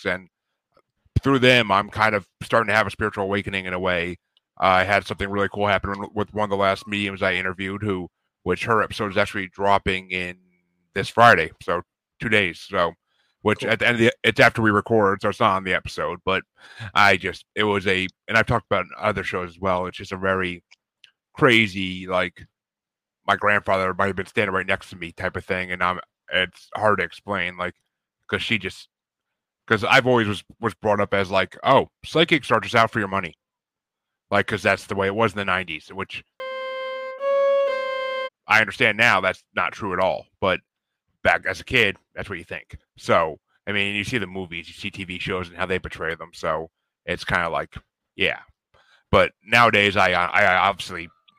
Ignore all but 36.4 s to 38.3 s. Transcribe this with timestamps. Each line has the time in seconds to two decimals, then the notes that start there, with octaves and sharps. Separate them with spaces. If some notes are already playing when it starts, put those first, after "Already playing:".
Already playing: C5
37.19 C#5
37.69 C5